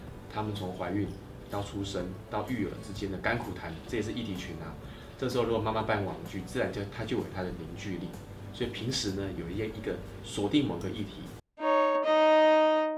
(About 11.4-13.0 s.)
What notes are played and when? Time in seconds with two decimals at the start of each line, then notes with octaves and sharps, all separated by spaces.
11.60 D#4 C#5
12.04 D#4 D#5